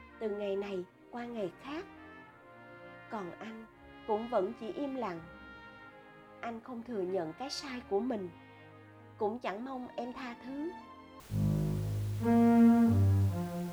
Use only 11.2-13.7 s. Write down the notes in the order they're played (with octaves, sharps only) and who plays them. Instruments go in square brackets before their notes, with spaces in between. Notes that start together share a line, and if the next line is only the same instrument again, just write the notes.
[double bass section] G#1
A#3
G2
F3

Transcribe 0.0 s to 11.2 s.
từ ngày này qua ngày khác. Còn anh cũng vẫn chỉ im lặng. Anh không thừa nhận cái sai của mình. Cũng chẳng mong em tha thứ.